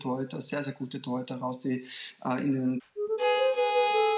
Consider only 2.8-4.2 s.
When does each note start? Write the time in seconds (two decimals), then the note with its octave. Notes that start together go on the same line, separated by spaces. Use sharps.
2.97 G#4
3.09 A4
3.19 G#4 B4
3.38 C5
3.55 G#4 B4
3.74 B4
3.92 A4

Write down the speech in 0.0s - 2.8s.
Torhüter, sehr, sehr gute Torhüter raus, die in den